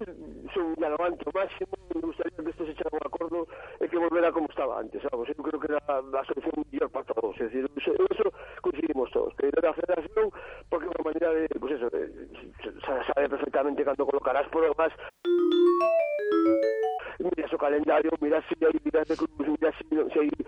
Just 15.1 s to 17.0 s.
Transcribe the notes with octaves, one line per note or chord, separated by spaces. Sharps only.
F4
D#4
F4
C#6
E5
D5
G#4
E4
C#5
A4
F#5